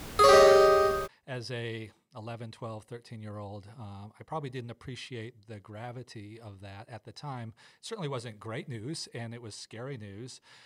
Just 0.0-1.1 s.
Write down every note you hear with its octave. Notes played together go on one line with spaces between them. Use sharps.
G4 G#4 C#5 D#5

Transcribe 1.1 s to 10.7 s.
as a 11, 12, 13 year old, um, I probably didn't appreciate the gravity of that at the time. It certainly wasn't great news and it was scary news.